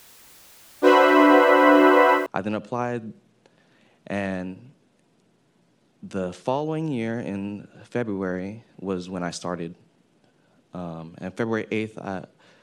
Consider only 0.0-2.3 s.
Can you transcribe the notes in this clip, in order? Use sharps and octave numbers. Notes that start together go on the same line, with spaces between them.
D4 F#4 B4 C5 E5 B5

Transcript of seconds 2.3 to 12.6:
I then applied, and the following year in February was when I started. Um, and February 8th, I,